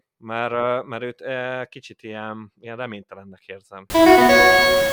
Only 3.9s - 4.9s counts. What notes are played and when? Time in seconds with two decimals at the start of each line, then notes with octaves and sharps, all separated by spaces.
3.95 E4
4.06 F#4
4.18 B3
4.29 C#5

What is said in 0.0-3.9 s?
Mert, mert őt kicsit ilyen, ilyen reménytelennek érzem.